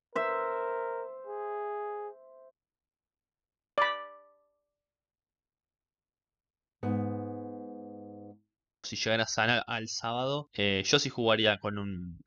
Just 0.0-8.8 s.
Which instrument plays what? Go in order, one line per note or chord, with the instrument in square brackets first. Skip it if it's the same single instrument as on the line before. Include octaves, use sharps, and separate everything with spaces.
[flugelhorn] A#4 [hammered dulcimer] C5 E5
[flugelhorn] G#4
[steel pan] D5 B5
[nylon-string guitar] G#2 B3